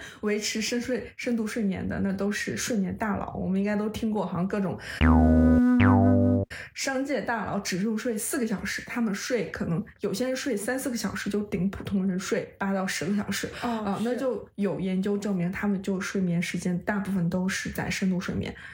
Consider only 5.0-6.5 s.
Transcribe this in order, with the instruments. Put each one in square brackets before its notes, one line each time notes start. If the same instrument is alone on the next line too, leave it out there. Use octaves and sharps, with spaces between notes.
[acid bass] D#2 [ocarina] B3
[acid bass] G2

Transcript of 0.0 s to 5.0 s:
维持深睡、深度睡眠的，那都是睡眠大佬。我们应该都听过，好像各种